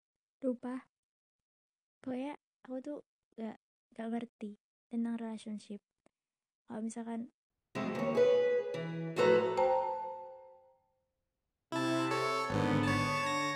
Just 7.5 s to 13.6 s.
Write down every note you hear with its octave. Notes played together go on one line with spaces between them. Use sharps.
F2 G#3 A3 F#4
D#2 C#5
G#4 B4
E3
A2 F3 F#4 A4 B4 A#5
C5 G5 A5 A#5
C3 E4 A5
A4 C#5
G#1 G#2 D3 B3
C#5 A5
D3 C#5 A#6